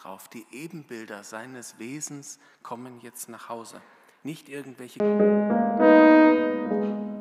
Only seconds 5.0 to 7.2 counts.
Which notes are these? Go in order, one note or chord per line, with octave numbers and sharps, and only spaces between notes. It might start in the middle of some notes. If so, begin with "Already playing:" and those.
Already playing: G#3
G#3
A#3
B3 D#4
B3
A#3
G#3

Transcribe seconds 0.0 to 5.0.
drauf, die Ebenbilder seines Wesens kommen jetzt nach Hause, nicht irgendwelche